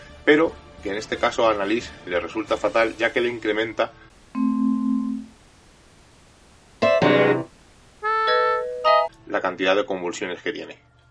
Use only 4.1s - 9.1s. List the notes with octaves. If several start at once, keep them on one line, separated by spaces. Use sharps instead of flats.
A3 C4
C5 D5 E5
G2 C3 E3 F#3 G#3
A4
B4 D#5 G#6
D#5 E5 G#5 A#5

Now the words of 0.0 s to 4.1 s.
pero que en este caso a Annalise le resulta fatal ya que le incrementa